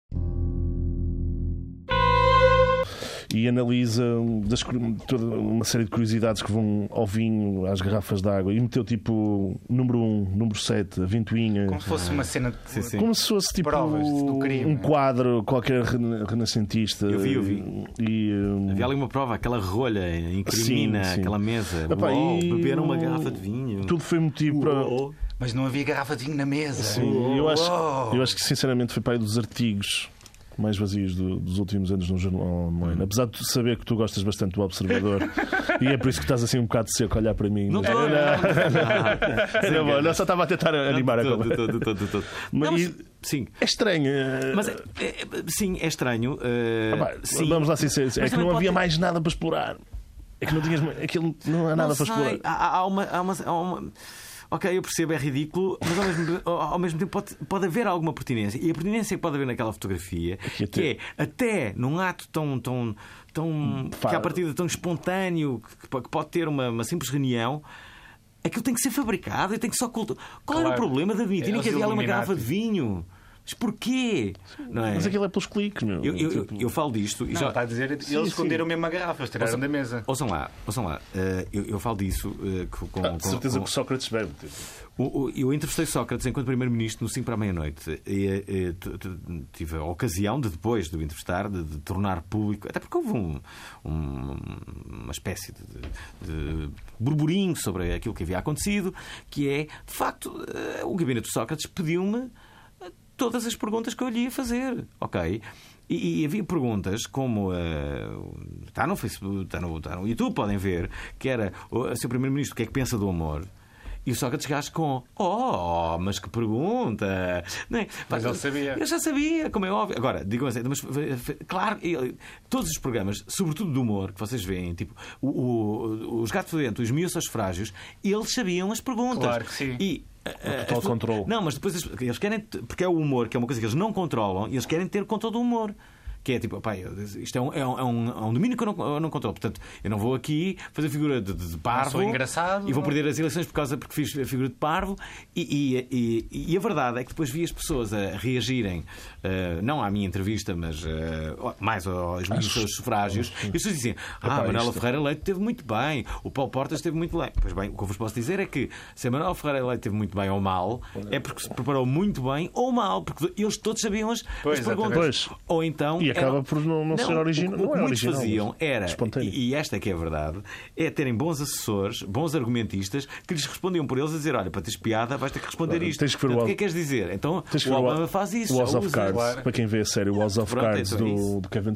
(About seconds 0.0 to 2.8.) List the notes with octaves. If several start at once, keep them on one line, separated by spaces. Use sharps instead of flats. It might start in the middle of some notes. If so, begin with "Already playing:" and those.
E1 F2
A1 B4 C5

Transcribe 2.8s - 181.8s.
e analisa das, toda uma série de curiosidades que vão ao vinho, às garrafas de água e meteu tipo número 1, número 7, a ventoinha. Como se fosse uma cena de... Sim, sim. Como se fosse tipo Provas do crime. um quadro qualquer rena- renascentista. Eu vi, eu vi. E, hum, Havia ali uma prova, aquela rolha incrimina Sim, sim. aquela mesa. Epá, Uou, e beberam uma garrafa de vinho. Tudo foi motivo para. Mas não havia garrafa de vinho na mesa. Sim, eu, acho, Uou. eu acho que sinceramente foi para aí dos artigos mais vazios do- dos últimos anos no Jornal Online. Apesar de saber que tu gostas bastante do Observador e é por isso que estás assim um bocado seco a olhar para mim. Não mas- estou, não. Não, bom, não, só estava a tentar animar a De todo, conversa. de todo. Mas Não, mas- Sim. É estranho. eh, Mas é- é- sim, é estranho. eh, ah, pá, sim. Vamos lá ser sinceros. É que não havia ter- mais nada para explorar. É que não tinhas. Aquilo não há nada Não para sei. explorar. Há, há uma, há uma, há uma- Ok, eu percebo, é ridículo, mas ao mesmo, ao- mesmo tempo pode, pode haver alguma pertinência. E a pertinência que pode haver naquela fotografia, Que que, até- é até num ato tão. tão, tão que à partida tão espontâneo, que, que pode ter uma, uma simples reunião. Aquilo tem que ser fabricado e tem que só culto. Qual era o Claro. problema de admitirem É, que havia ali uma garrafa de vinho? Mas porquê? Não é? Mas aquilo é pelos cliques, meu. eu, eu, eu, Tipo, eu falo disto e Não, já, está a dizer, Sim, eles sim. esconderam mesmo a garrafa, eles tiraram da mesa. Ouçam lá, ouçam lá. Eh, eu, eu falo disso eh, com, com, ah, de com- certeza com- que o Sócrates bebe. Tipo. o- o- Eu entrevistei Sócrates enquanto Primeiro-Ministro no 5 para a meia-noite. E, eh, t- t- Tive a ocasião de, depois de o entrevistar, de, de tornar público, até porque houve um- um- uma espécie de, de burburinho sobre aquilo que havia acontecido, que é, de facto, eh, o gabinete de Sócrates pediu-me eh, todas as perguntas que eu lhe ia fazer, ok? E, e havia perguntas como eh, está no Facebook, está no, está no YouTube, podem ver, que era o seu primeiro-ministro o que é que pensa do amor. E o Sócrates gasta com Oh, mas que pergunta! Não é? Mas ele sabia. Eu já sabia, como é óbvio. Agora, digam assim, mas eh, claro, ele- todos os programas, sobretudo do humor, que vocês veem, tipo o, o- os gatos dentro, os miúços frágios, eles sabiam as perguntas. Claro que sim. E, eh, total as controle. Não, mas depois eles querem, porque é o humor, que é uma coisa que eles não controlam, e eles querem ter controle do humor. Que é tipo, pá, isto é um, é um, é um- é um domínio que eu não, eu não controlo. Portanto, eu não vou aqui fazer figura de, de, parvo. sou engraçado. E vou perder as eleições por causa porque fiz a figura de parvo. E, e- e- e a verdade é que depois vi as pessoas a reagirem, eh, não à minha entrevista, mas eh, mais aos meus seus sufrágios. E as pessoas dizem: Ah, Manuela isto- Ferreira Leite teve muito bem, o Paulo Portas esteve muito bem. Pois bem, o que eu vos posso dizer é que se a Manuela Ferreira Leite teve muito bem ou mal, é porque se preparou muito bem ou mal, porque eles todos sabiam as, Pois, as perguntas. Ou então. E acaba por não- não ser original. O, Não o que é muitos original, faziam era, espontâneo. e, e esta é que é a verdade, é terem bons assessores, bons argumentistas, que lhes respondiam por eles a dizer: olha, para teres piada, vais ter que responder Claro, isto. tens que ver Portanto, o- que é que queres dizer? Então, Tens o Obama faz isso. O House já of. Cards, claro. para quem vê a série, o House of Pronto, Cards então é do, do Kevin